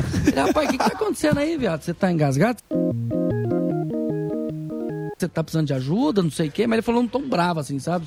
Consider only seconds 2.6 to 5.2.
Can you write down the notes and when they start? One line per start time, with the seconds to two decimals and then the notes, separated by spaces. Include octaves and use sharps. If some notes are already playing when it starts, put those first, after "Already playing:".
2.71 F3 C4 D#4
2.91 A#2
3.11 F3 C4 D#4
3.30 A#2 G#4
3.45 F4
3.51 F3 C4 D#4
3.70 D#3 F4
3.90 A#3 D#4
4.09 D#3 G#4
4.30 A#3 D#4
4.49 D#3
4.70 A#3 D#4
4.80 F4
4.89 D#3 G#4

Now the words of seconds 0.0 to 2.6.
Ele, rapaz, o que que tá acontecendo aí, viado? Você tá engasgado?